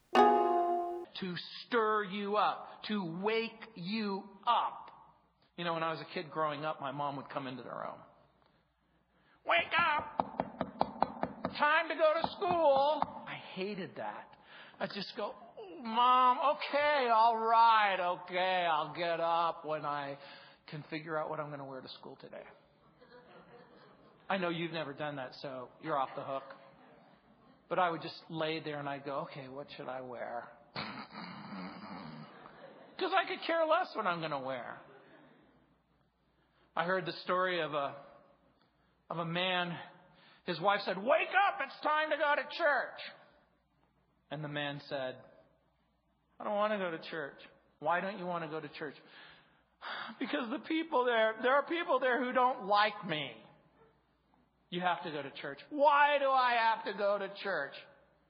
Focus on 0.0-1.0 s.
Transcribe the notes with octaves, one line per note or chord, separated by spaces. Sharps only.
B3 F4 F#4 G#4